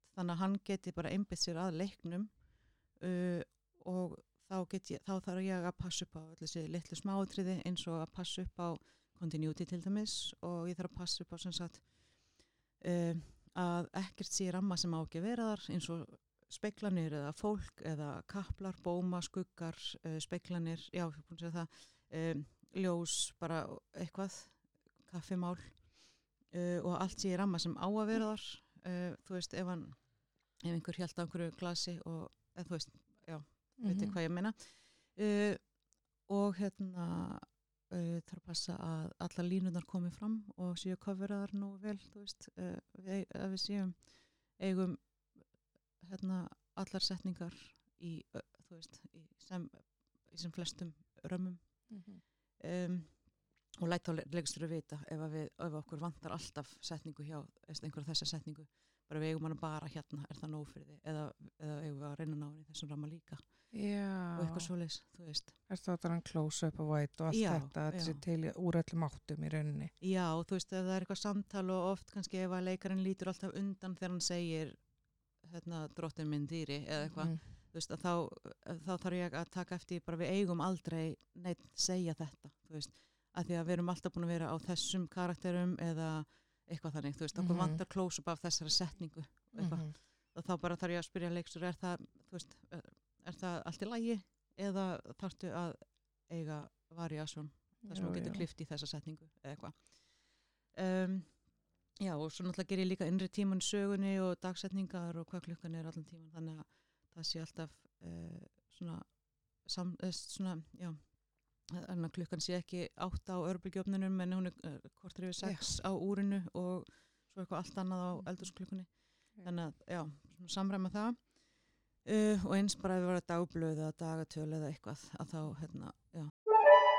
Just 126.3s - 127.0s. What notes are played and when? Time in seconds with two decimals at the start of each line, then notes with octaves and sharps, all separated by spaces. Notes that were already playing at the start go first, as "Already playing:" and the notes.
126.46 A4
126.52 A5
126.58 G#5
126.64 D5
126.69 B5